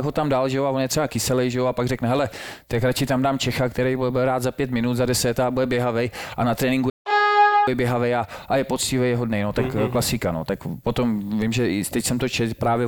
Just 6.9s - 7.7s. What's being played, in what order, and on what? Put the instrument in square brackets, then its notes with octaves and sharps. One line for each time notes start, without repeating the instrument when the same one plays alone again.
[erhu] G#4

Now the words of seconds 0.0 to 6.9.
ho tam dal, že jo, a on je třeba kyselý, že jo, a pak řekne, hele, tak radši tam dám Čecha, který bude rád za pět minut, za deset a bude běhavej a na tréninku